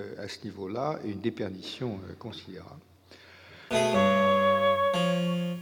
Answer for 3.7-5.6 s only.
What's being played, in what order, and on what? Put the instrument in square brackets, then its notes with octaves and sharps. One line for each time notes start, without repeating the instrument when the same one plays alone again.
[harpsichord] B2 A3 G#4
[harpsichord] G2 [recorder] C#5
[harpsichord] F3